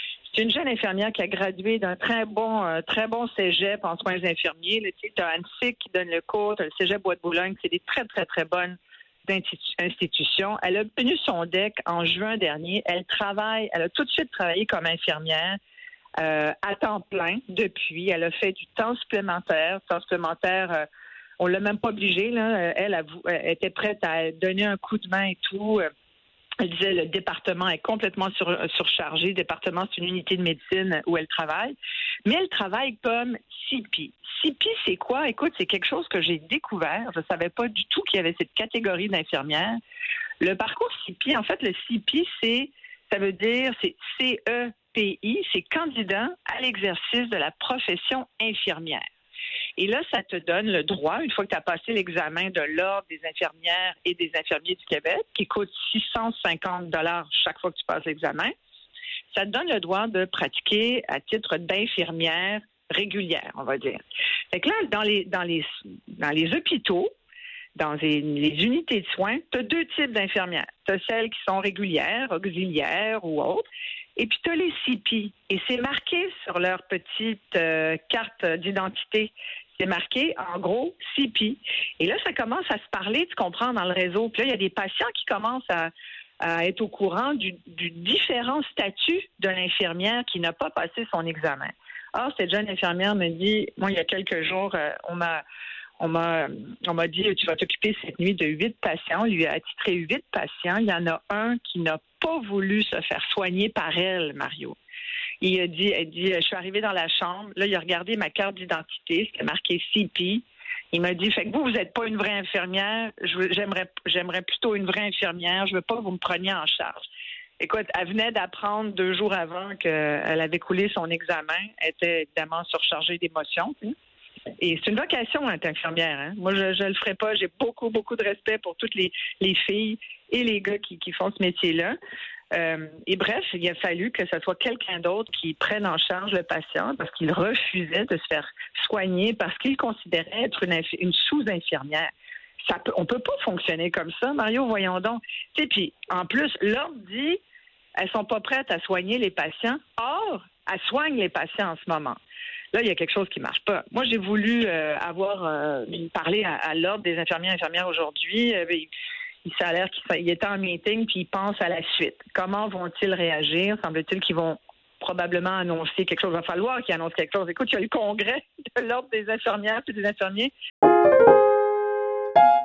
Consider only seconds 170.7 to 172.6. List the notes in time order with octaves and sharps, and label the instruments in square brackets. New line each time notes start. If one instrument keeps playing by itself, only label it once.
[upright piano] F4 G#4
D5
C5
A#4
G#4 C5
F5 G#5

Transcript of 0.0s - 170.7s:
C'est une jeune infirmière qui a gradué d'un très bon, euh, très bon cégep en soins infirmiers. Tu sais, as qui donne le cours, le cégep Bois de Boulogne, c'est des très, très, très bonnes institutions. Elle a obtenu son DEC en juin dernier. Elle travaille, elle a tout de suite travaillé comme infirmière. Euh, à temps plein depuis. Elle a fait du temps supplémentaire, temps supplémentaire euh, on l'a même pas obligée. Là. Elle, était prête à donner un coup de main et tout. Elle disait le département est complètement surchargé. Le département, c'est une unité de médecine où elle travaille. Mais elle travaille comme CP. CP, c'est quoi? Écoute, c'est quelque chose que j'ai découvert. Je ne savais pas du tout qu'il y avait cette catégorie d'infirmières. Le parcours CP, en fait, le CP, c'est, ça veut dire, c'est C-E-P-I, c'est candidat à l'exercice de la profession infirmière. Et là, ça te donne le droit, une fois que tu as passé l'examen de l'Ordre des infirmières et des infirmiers du Québec, qui coûte 650 dollars chaque fois que tu passes l'examen, ça te donne le droit de pratiquer à titre d'infirmière régulière, on va dire. Fait que là, dans les, dans les, dans les hôpitaux, dans les, unités de soins, tu as deux types d'infirmières. Tu as celles qui sont régulières, auxiliaires ou autres, et puis tu as les CP. Et c'est marqué sur leur petite euh, carte d'identité. C'est marqué, en gros, CP. Et là, ça commence à se parler, tu comprends, dans le réseau. Puis là, il y a des patients qui commencent à, être au courant du, différent statut de l'infirmière qui n'a pas passé son examen. Or, cette jeune infirmière me dit, moi, il y a quelques jours, euh, on m'a on m'a on m'a dit tu vas t'occuper cette nuit de huit patients. On lui a attitré huit patients. Il y en a un qui n'a pas voulu se faire soigner par elle, Mario. Il a dit, elle dit, je suis arrivée dans la chambre. Là, il a regardé ma carte d'identité. C'était marqué CP. Il m'a dit, fait que vous, vous n'êtes pas une vraie infirmière. J'aimerais, plutôt une vraie infirmière. Je veux pas que vous me preniez en charge. Écoute, elle venait d'apprendre deux jours avant qu'elle avait coulé son examen. Elle était évidemment surchargée d'émotions. Et c'est une vocation être infirmière. Hein. Moi, je ne le ferai pas. J'ai beaucoup, beaucoup de respect pour toutes les filles et les gars qui, font ce métier-là. Euh, et bref, il a fallu que ce soit quelqu'un d'autre qui prenne en charge le patient parce qu'il refusait de se faire soigner parce qu'il considérait être une, sous-infirmière. Ça peut, on peut pas fonctionner comme ça, Mario, voyons donc. Sais, puis en plus, l'ordre dit elles sont pas prêtes à soigner les patients. Or, elles soignent les patients en ce moment. Là, il y a quelque chose qui marche pas. Moi, j'ai voulu euh, avoir euh, parlé à, l'ordre des infirmiers et infirmières aujourd'hui. Euh, il, il l'air qu'il est en meeting puis il pense à la suite. Comment vont-ils réagir? Semble-t-il qu'ils vont probablement annoncer quelque chose. Il va falloir qu'ils annoncent quelque chose. Écoute, il y a le congrès de l'Ordre des infirmières et des infirmiers